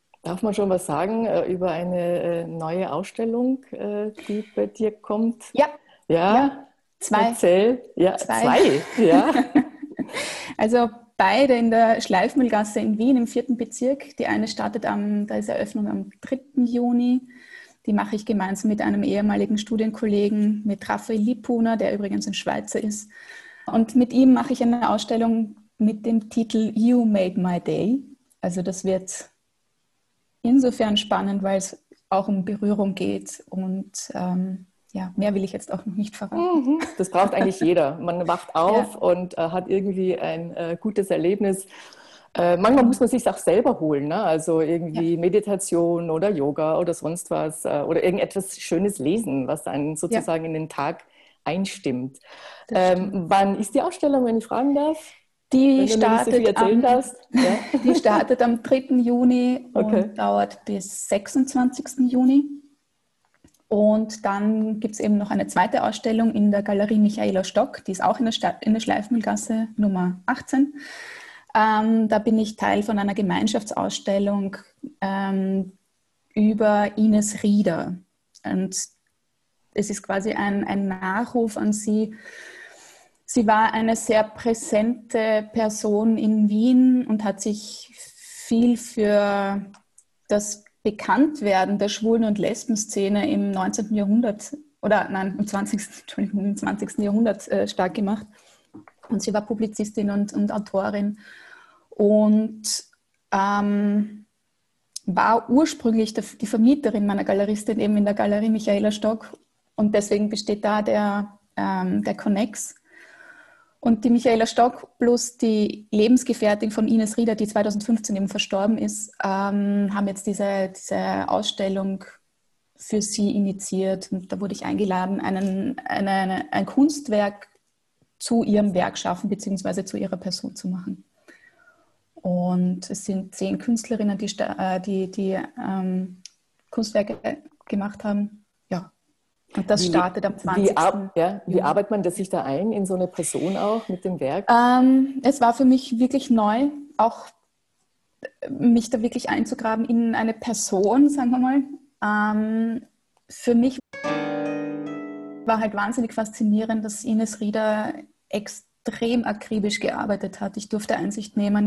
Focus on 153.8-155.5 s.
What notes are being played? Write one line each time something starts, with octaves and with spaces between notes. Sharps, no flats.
C#5
D#3 G#3 B3 D4 D5
D#5
E5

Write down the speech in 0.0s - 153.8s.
Darf man schon was sagen äh, über eine äh, neue Ausstellung, die bei dir kommt? Ja. Ja. ja. Zwei. Erzähl. Ja, zwei. zwei. Ja. also beide in der Schleifmühlgasse in Wien im vierten Bezirk. Die eine startet am, da ist Eröffnung am 3. Juni. Die mache ich gemeinsam mit einem ehemaligen Studienkollegen, mit Raphael Lippuner, der übrigens ein Schweizer ist. Und mit ihm mache ich eine Ausstellung mit dem Titel You Made My Day. Also das wird insofern spannend, weil es auch um Berührung geht und ähm, ja, mehr will ich jetzt auch noch nicht verraten. Mhm. Das braucht eigentlich jeder. Man wacht auf ja. und äh, hat irgendwie ein äh, gutes Erlebnis. Äh, manchmal muss man sich auch selber holen, ne? also irgendwie ja. Meditation oder Yoga oder sonst was äh, oder irgendetwas Schönes lesen, was einen sozusagen ja. in den Tag einstimmt. Ähm, wann ist die Ausstellung, wenn ich fragen darf? Die startet, so am, die startet am 3. Juni okay. und dauert bis 26. Juni. Und dann gibt es eben noch eine zweite Ausstellung in der Galerie Michaela Stock, die ist auch in der, Stadt, in der Schleifmühlgasse Nummer 18. Ähm, da bin ich Teil von einer Gemeinschaftsausstellung ähm, über Ines Rieder. Und es ist quasi ein, ein Nachruf an sie. Sie war eine sehr präsente Person in Wien und hat sich viel für das Bekanntwerden der Schwulen- und Lesben-Szene im 19. Jahrhundert oder nein, im 20. Entschuldigung, im 20. Jahrhundert äh, stark gemacht. Und sie war Publizistin und, und Autorin und ähm, war ursprünglich der, die Vermieterin meiner Galeristin eben in der Galerie Michaela Stock. Und deswegen besteht da der, ähm, der Connex. Und die Michaela Stock plus die Lebensgefährtin von Ines Rieder, die 2015 eben verstorben ist, ähm, haben jetzt diese, diese Ausstellung für sie initiiert. Und da wurde ich eingeladen, einen, eine, ein Kunstwerk zu ihrem Werk schaffen, beziehungsweise zu ihrer Person zu machen. Und es sind zehn Künstlerinnen, die, äh, die, die ähm, Kunstwerke gemacht haben. Und das wie, startet am 20. Wie, ar ja, wie arbeitet man das sich da ein in so eine Person auch mit dem Werk? Ähm, es war für mich wirklich neu, auch mich da wirklich einzugraben in eine Person, sagen wir mal. Ähm, für mich